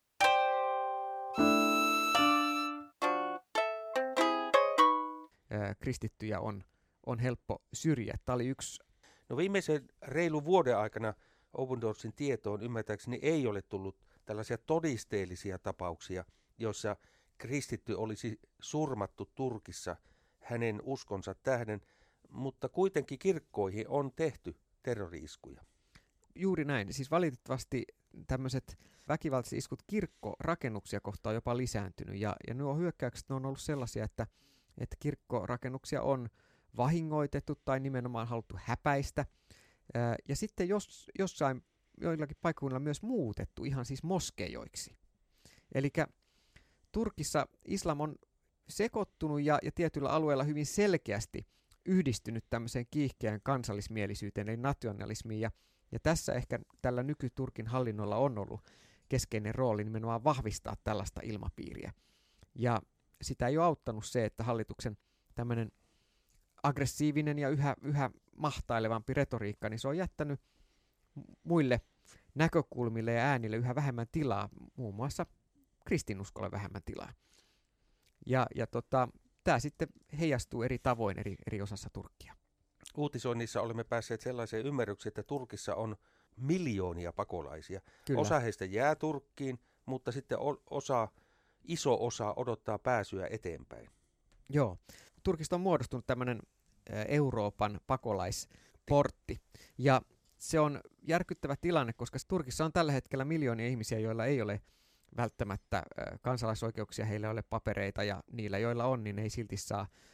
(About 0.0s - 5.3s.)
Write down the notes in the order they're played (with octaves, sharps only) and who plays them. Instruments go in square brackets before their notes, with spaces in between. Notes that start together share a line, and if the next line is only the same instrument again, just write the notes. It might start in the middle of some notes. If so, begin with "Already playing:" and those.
[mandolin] G4 C5 [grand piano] D5
[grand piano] A3 D4 E4 [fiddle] E6
[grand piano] D4 F5 [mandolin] D5
[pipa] F3 D4 F#4
A4 E5
C4
C4 E4 G4 G#4
G#4 C5 C#5 D#5
D#4 B4 B5 C#6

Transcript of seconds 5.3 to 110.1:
kristittyjä on, on helppo syrjiä. Tämä oli yksi. No viimeisen reilu vuoden aikana Open Doorsin tietoon ymmärtääkseni ei ole tullut tällaisia todisteellisia tapauksia, joissa kristitty olisi surmattu Turkissa hänen uskonsa tähden, mutta kuitenkin kirkkoihin on tehty terroriiskuja. Juuri näin. Siis valitettavasti tämmöiset väkivaltaiset iskut kirkkorakennuksia kohtaan on jopa lisääntynyt. Ja, ja nuo hyökkäykset on ollut sellaisia, että, että kirkkorakennuksia on vahingoitettu tai nimenomaan haluttu häpäistä. Ja sitten jos, jossain joillakin paikkakunnilla myös muutettu ihan siis moskeijoiksi. Eli Turkissa islam on sekoittunut ja, ja tietyillä alueilla hyvin selkeästi yhdistynyt tämmöiseen kiihkeään kansallismielisyyteen eli nationalismiin ja ja tässä ehkä tällä nykyturkin hallinnolla on ollut keskeinen rooli nimenomaan vahvistaa tällaista ilmapiiriä. Ja sitä ei ole auttanut se, että hallituksen tämmöinen aggressiivinen ja yhä, yhä mahtailevampi retoriikka, niin se on jättänyt muille näkökulmille ja äänille yhä vähemmän tilaa, muun muassa kristinuskolle vähemmän tilaa. Ja, ja tota, tämä sitten heijastuu eri tavoin eri, eri osassa Turkkia uutisoinnissa olemme päässeet sellaiseen ymmärrykseen, että Turkissa on miljoonia pakolaisia. Kyllä. Osa heistä jää Turkkiin, mutta sitten osa, iso osa odottaa pääsyä eteenpäin. Joo. Turkista on muodostunut tämmöinen Euroopan pakolaisportti. Ja se on järkyttävä tilanne, koska Turkissa on tällä hetkellä miljoonia ihmisiä, joilla ei ole välttämättä kansalaisoikeuksia, heillä ei ole papereita ja niillä, joilla on, niin ei silti saa